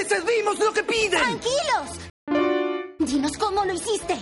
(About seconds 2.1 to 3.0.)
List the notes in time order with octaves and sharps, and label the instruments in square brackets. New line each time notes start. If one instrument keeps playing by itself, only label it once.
[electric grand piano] D4
F4
D5
F#4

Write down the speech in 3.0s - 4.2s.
Dinos cómo lo hiciste.